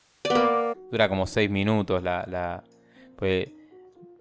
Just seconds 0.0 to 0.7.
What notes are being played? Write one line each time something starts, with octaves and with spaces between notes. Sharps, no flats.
D5
B3
A#3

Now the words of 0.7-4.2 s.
dura como seis minutos, la, la, pues,